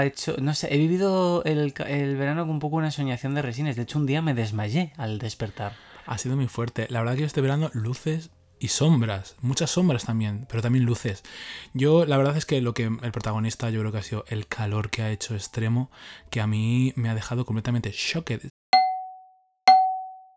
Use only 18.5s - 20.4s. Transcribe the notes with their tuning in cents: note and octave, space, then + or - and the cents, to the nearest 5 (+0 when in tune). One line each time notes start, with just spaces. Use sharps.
F#5 +20
F#5 +30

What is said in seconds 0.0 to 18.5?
hecho, no sé, he vivido el, el verano con un poco una soñación de resines, de hecho un día me desmayé al despertar. Ha sido muy fuerte. La verdad que este verano luces y sombras, muchas sombras también, pero también luces. Yo la verdad es que lo que el protagonista yo creo que ha sido el calor que ha hecho extremo, que a mí me ha dejado completamente shocked.